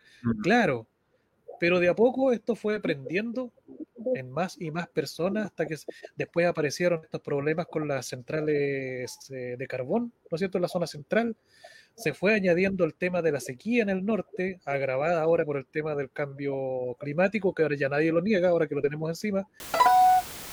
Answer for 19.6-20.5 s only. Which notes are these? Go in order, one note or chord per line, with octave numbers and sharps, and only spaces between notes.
E5
B5
F#5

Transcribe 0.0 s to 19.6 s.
Mm. Claro, pero de a poco esto fue aprendiendo en más y más personas hasta que después aparecieron estos problemas con las centrales eh, de carbón, ¿no es cierto?, en la zona central. Se fue añadiendo el tema de la sequía en el norte, agravada ahora por el tema del cambio climático, que ahora ya nadie lo niega, ahora que lo tenemos encima.